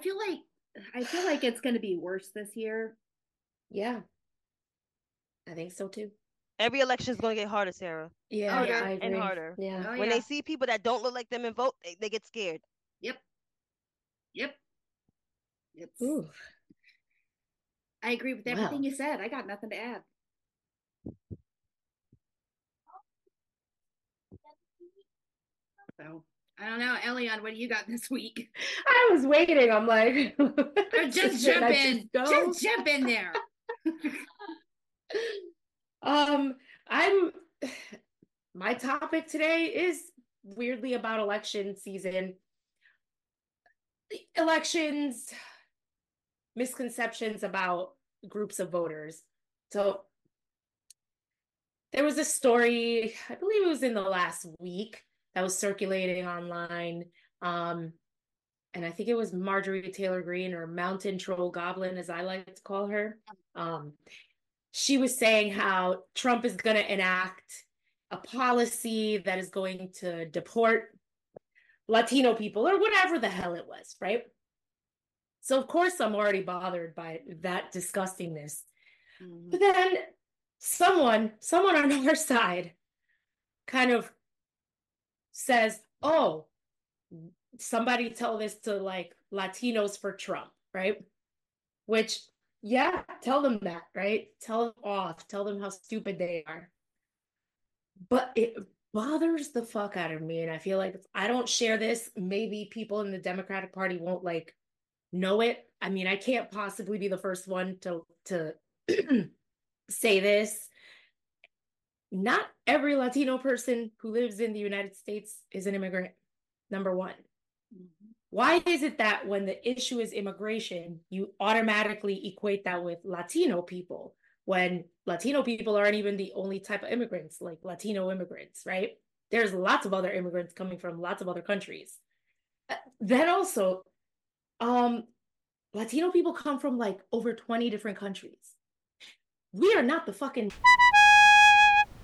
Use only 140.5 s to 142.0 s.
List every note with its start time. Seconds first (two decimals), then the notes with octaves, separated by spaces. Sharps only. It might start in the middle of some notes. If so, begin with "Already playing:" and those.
140.64 B5
140.78 B5
140.93 G#5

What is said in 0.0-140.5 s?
feel like I feel like it's going to be worse this year. Yeah. I think so too. Every election is going to get harder, Sara. Yeah, Oh, yeah. I And harder. Yeah. Oh When yeah. they see people that don't look like them and vote, they, they get scared. Yep. Yep. It's Ooh. I agree with Wow. everything you said. I got nothing to add. So I don't know, Eliann, what do you got this week? I was waiting. I'm like, Just jump in. just? Just jump in there. Um, I'm my topic today is weirdly about election season. Elections, misconceptions about groups of voters. So there was a story, I believe it was in the last week, that was circulating online. Um, and I think it was Marjorie Taylor Greene or Mountain Troll Goblin, as I like to call her. Um, she was saying how Trump is going to enact a policy that is going to deport Latino people or whatever the hell it was, right? So, of course, I'm already bothered by that disgustingness. Mhm. But then someone, someone on our side kind of says, oh, somebody tell this to like Latinos for Trump, right? Which, yeah, tell them that, right? Tell them off, tell them how stupid they are. But it bothers the fuck out of me. And I feel like if I don't share this, maybe people in the Democratic Party won't like know it. I mean, I can't possibly be the first one to to say this. Not every Latino person who lives in the United States is an immigrant, number one. Mhm. Why is it that when the issue is immigration, you automatically equate that with Latino people when Latino people aren't even the only type of immigrants, like Latino immigrants, right? There's lots of other immigrants coming from lots of other countries. Uh, Then also, um, Latino people come from like over 20 different countries. We are not the fucking